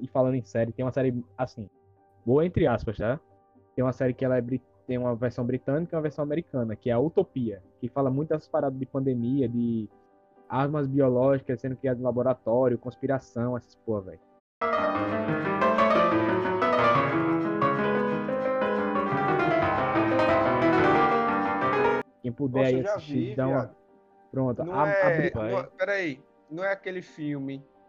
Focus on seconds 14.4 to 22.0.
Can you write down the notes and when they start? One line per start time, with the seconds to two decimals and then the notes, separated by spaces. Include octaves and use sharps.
14.61 A#3 E5
14.73 D#5
14.78 G2
14.84 D#5
14.95 G#2
15.12 A3
15.28 D#3
15.45 G3
15.61 A3 C5
15.78 A3 C#5
15.90 D#5
15.95 F3 D5
16.11 A2
16.28 F#3
16.45 F#3
16.62 B3 E5
16.73 D#5
16.79 A#2
16.84 D5
16.95 C#3 C#5
17.12 E3
17.28 E3
17.45 G#3
17.62 C#3 C#5
17.79 G#3
17.84 B4
17.95 B3
18.12 D#3
18.28 C4
18.45 C4
18.61 G#3 B4
18.78 G2
18.95 G3 C#5
19.06 G4
19.12 C#3
19.17 G4
19.28 D#3 F#4
19.39 F4
19.45 D#3
19.51 E4
19.62 C#2
19.78 C3
19.95 A2 D#4
20.11 C4
20.19 D#4
20.28 C#2 E4
20.45 B2
20.62 E3 E4
20.73 F#4
20.78 D2
20.84 G4
20.95 A#3 G4
21.11 A#3
21.28 G2
21.45 G2
21.61 C3 G4
21.73 G#4
21.79 B3
21.84 A#4